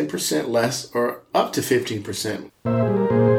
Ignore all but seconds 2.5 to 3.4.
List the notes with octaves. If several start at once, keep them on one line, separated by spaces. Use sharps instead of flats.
A#2 C5 E5
G#4
G3
A#4
A#2 G#4 C5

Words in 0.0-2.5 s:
10% less, or up to 15%